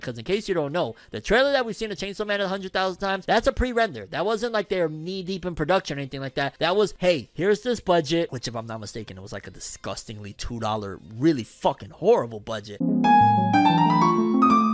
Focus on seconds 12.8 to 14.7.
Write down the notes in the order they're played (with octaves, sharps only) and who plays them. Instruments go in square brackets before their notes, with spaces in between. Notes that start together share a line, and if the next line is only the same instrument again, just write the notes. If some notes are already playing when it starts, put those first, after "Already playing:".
Already playing: [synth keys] F3 B3 C#4
G#3
[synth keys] A#3 [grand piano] G#5
[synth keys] A2
F#3
[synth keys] D4 [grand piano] G5
[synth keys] E3 [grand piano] A5
[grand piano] A#5
[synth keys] A3 [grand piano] B5
[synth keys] F4 [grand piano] C#6
[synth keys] A3
C4
[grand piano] D#6
[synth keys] A3 [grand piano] D6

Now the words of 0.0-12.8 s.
Because in case you don't know, the trailer that we've seen of Chainsaw Man a hundred thousand times, that's a pre-render. That wasn't like they're knee deep in production or anything like that. That was, hey, here's this budget, which if I'm not mistaken, it was like a disgustingly two dollar, really fucking horrible budget.